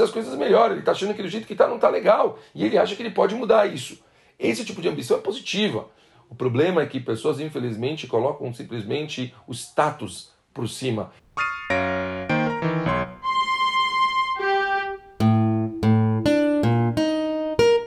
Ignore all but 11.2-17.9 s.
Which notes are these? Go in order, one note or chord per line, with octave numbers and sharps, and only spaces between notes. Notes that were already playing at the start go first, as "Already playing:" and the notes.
C#6 D#6 F6 A6 C7 D#7
F#2 C#5 F5 A#6 D7
D#3 A#3 C5 G5 D7
A#4 A#5
D#3 E3
B1 C#5 C6
C6
G4
A2
A2
D4
A#2
D#4
A#4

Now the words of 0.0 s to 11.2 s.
as coisas melhor. Ele está achando que do jeito que está não está legal e ele acha que ele pode mudar isso. Esse tipo de ambição é positiva. O problema é que pessoas, infelizmente, colocam simplesmente o status por cima.